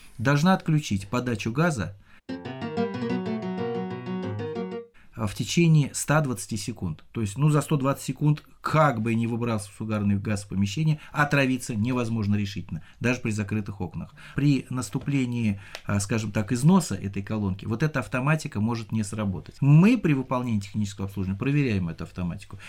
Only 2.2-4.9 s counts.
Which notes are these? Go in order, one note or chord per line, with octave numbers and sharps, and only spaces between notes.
F2 C4
C3 B3
D#3 A#3
G3 A#3
B2 B3
A#3
F#3 B3
B2 A3
F#3
B2 A#3
F#3
B2
F#3
G#2 C4
D#3 B3
F#3 A#3
A#3